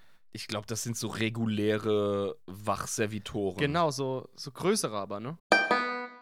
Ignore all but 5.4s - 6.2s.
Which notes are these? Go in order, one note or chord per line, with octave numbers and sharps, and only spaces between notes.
G5
B3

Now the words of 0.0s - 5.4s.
Ich glaube, das sind so reguläre Wachservitoren. Genau, so, so größere aber, ne?